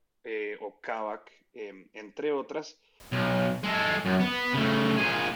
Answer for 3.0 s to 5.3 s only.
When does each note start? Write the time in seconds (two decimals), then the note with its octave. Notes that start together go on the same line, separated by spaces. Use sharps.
3.13 B1
3.64 G#3 A4
4.05 F#2
4.20 B3
4.54 C#3 A3
4.97 A#2 G#4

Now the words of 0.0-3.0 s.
eh, o Kavak, em, entre otras,